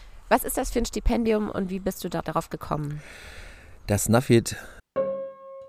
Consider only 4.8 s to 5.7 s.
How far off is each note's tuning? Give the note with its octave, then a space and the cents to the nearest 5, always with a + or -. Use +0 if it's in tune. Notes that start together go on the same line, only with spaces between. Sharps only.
C#5 -45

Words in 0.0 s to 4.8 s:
Was ist das für ein Stipendium und wie bist du da darauf gekommen? Das Nuffield